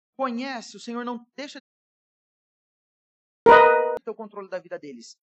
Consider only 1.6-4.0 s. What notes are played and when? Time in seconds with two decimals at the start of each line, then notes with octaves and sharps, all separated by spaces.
3.46 A#4
3.49 B4
3.52 D#5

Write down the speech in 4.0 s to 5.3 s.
de ter o controle da vida deles,